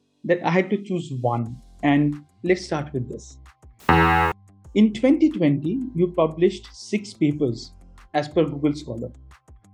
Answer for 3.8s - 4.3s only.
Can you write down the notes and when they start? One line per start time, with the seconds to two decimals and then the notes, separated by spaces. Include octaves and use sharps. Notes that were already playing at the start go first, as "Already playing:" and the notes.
3.89 E2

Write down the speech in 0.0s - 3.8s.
that I had to choose one. And let's start with this.